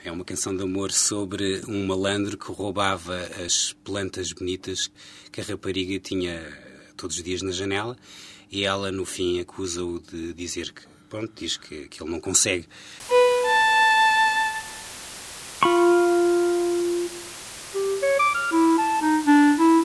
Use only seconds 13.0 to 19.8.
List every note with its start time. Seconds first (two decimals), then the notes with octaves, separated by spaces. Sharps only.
13.10 B4
13.46 A5
15.63 F4 B5 C#6
17.74 G4
18.02 C#5
18.19 D6
18.35 F6
18.52 E4
18.78 A5
19.02 D#4
19.26 D4
19.59 E4